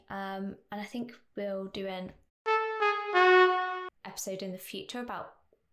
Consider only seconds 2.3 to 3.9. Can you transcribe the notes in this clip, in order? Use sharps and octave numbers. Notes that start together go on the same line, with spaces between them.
A4
G#4
F#4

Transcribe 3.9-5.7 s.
episode in the future about